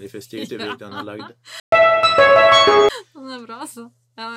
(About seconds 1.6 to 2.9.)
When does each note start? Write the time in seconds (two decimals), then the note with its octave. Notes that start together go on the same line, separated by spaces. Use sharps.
1.72 E5
2.03 E6
2.18 C#5
2.36 E5
2.52 C#6
2.67 G#4